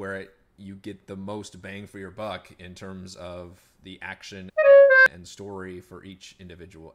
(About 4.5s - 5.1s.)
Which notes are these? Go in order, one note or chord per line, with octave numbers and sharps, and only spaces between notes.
D#5
C#5
C5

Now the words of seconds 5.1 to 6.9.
and story for each individual